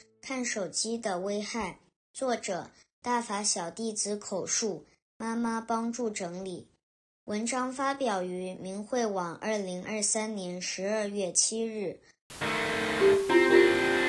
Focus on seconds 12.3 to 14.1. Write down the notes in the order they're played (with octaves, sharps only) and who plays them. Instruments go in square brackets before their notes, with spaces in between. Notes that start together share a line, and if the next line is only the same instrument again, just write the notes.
[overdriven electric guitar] D#3 A3
[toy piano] G4
[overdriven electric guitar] C4 [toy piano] E4 F4
[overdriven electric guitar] C4 D4 [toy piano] F4 G4 A#4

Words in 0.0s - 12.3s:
《看手机的危害》，作者大法小弟子口述，妈妈帮助整理。文章发表于明慧网二零二三年十二月七日。